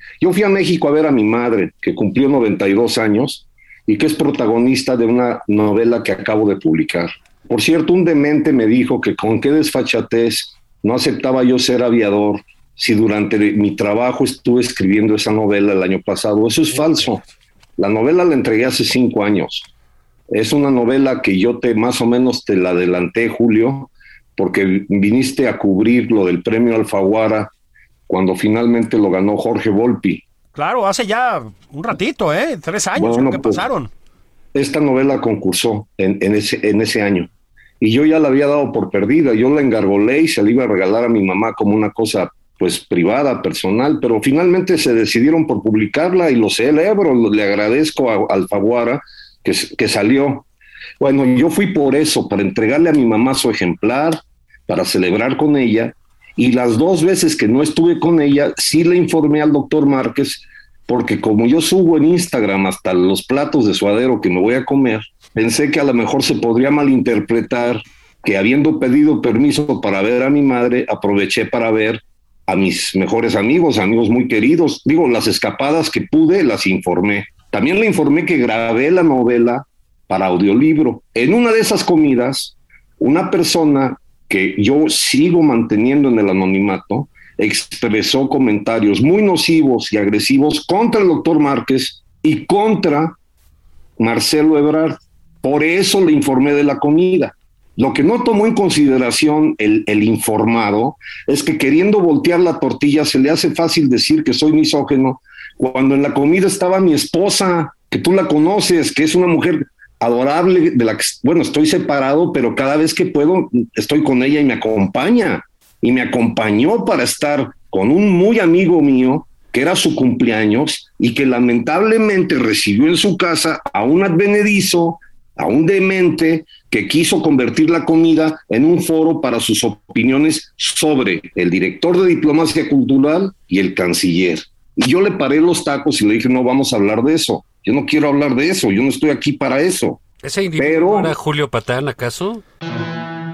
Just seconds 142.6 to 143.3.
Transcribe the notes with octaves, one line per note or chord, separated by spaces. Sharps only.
E3
A#2
E3